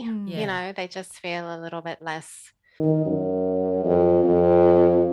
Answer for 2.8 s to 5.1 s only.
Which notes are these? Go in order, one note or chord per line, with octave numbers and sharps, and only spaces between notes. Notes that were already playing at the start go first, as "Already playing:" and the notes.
Already playing: D#3
F#2
F2
F2